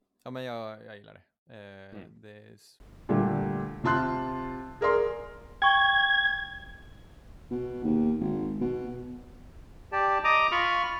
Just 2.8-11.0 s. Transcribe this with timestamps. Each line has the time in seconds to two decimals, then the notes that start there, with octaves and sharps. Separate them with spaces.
3.09 A#2 D3 G3 A3
3.84 C3 F4 A5 C6 F#6
4.81 G#4 A#4 D5 C6
5.62 G5 C#6 G#6
7.51 B2
7.84 D#2
8.20 G#1
8.61 B2
9.92 G4 D5 A5
10.24 D#5 A#5 D6 D#6
10.52 F4 B5 C#6 F6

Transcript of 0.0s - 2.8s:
ja, men jag, jag gillar det. Eh, Mm. det, är,